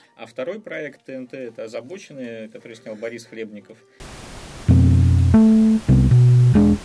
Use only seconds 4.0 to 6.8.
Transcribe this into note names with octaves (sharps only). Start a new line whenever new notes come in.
F2 B2 C4
A3
C2 C3 G3 B3
B2
E1 G#3 D4